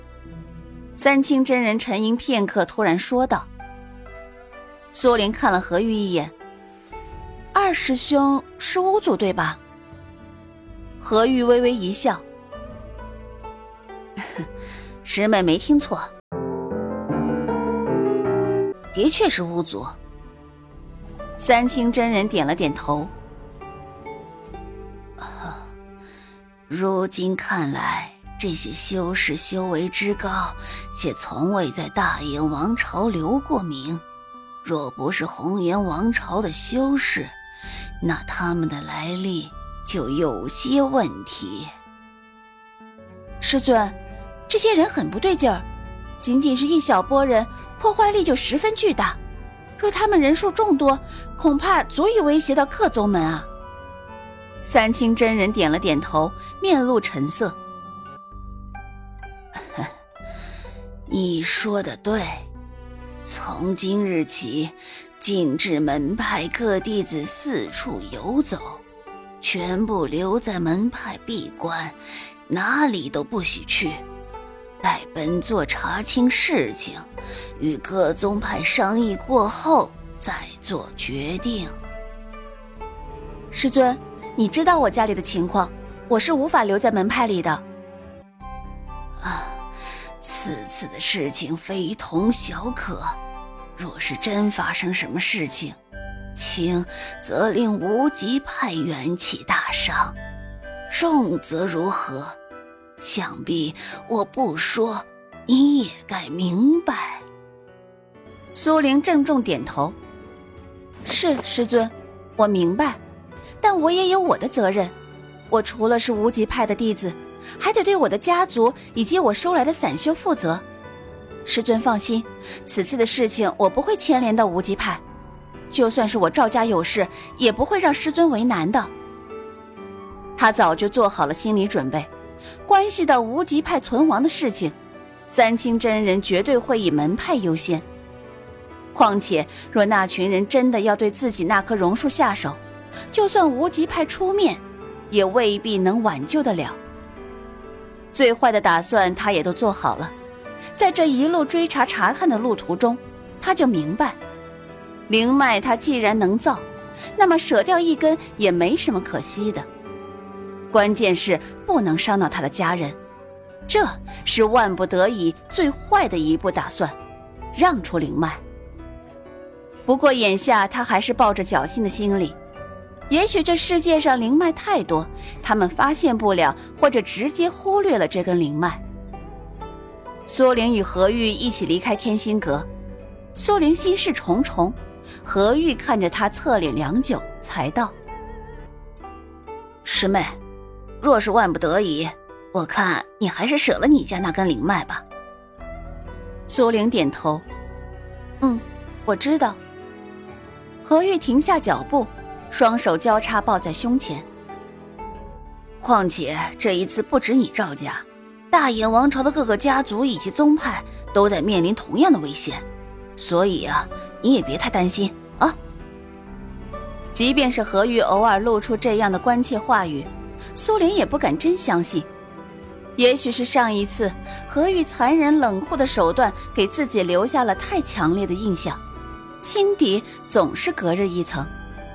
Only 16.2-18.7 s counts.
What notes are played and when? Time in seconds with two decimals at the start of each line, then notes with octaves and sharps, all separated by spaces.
16.32 F2 C3 A4
16.51 A#4
16.70 F1 B4
16.90 C5
17.09 D#2 D3 C5
17.28 B4
17.48 D2 A#4
17.67 A#4
17.86 C3 E3 A4
18.05 G#4
18.25 B1 G4
18.44 G4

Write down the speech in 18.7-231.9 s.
的确是巫族。三清真人点了点头。如今看来，这些修士修为之高，且从未在大燕王朝留过名。若不是红颜王朝的修士，那他们的来历就有些问题。师尊，这些人很不对劲儿，仅仅是一小波人，破坏力就十分巨大。若他们人数众多，恐怕足以威胁到各宗门啊。三清真人点了点头，面露沉色。你说的对，从今日起。禁止门派各弟子四处游走，全部留在门派闭关，哪里都不许去。待本座查清事情，与各宗派商议过后再做决定。师尊，你知道我家里的情况，我是无法留在门派里的。啊，此次的事情非同小可。若是真发生什么事情，轻则令无极派元气大伤，重则如何？想必我不说，你也该明白。苏玲郑重点头：“是师尊，我明白，但我也有我的责任。我除了是无极派的弟子，还得对我的家族以及我收来的散修负责。师尊放心，此次的事情我不会牵连到无极派。就算是我赵家有事，也不会让师尊为难的。”他早就做好了心理准备，关系到无极派存亡的事情。三清真人绝对会以门派优先。况且，若那群人真的要对自己那棵榕树下手，就算无极派出面，也未必能挽救得了。最坏的打算他也都做好了。在这一路追查查探的路途中，他就明白，灵脉他既然能造，那么舍掉一根也没什么可惜的。关键是不能伤到他的家人。这是万不得已最坏的一步打算，让出灵脉。不过眼下他还是抱着侥幸的心理，也许这世界上灵脉太多，他们发现不了，或者直接忽略了这根灵脉。苏玲与何玉一起离开天心阁，苏玲心事重重，何玉看着她侧脸良久，才道：“师妹，若是万不得已。”我看你还是舍了你家那根灵脉吧。苏玲点头，嗯，我知道。何玉停下脚步，双手交叉抱在胸前。况且这一次不止你赵家，大眼王朝的各个家族以及宗派都在面临同样的危险，所以啊，你也别太担心啊。即便是何玉偶尔露出这样的关切话语，苏玲也不敢真相信。也许是上一次何玉残忍冷酷的手段给自己留下了太强烈的印象，心底总是隔着一层，